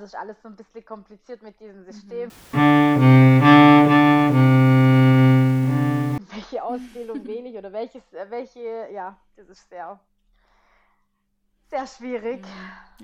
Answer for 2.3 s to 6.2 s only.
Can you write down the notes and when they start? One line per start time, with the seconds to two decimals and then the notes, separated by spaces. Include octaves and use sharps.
2.55 D3
2.99 C3
3.43 D3
3.88 D3
4.33 C3
5.67 D3